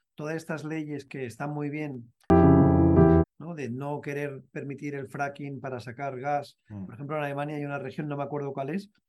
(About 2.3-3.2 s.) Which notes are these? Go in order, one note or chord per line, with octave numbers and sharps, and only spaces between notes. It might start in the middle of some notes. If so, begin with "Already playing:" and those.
Already playing: F2 E4 G4
C#3
F2
E3
E2 E4 G4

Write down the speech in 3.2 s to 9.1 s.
¿no? De no querer permitir el fracking para sacar gas. Mm. Por ejemplo, en Alemania hay una región, no me acuerdo cuál es,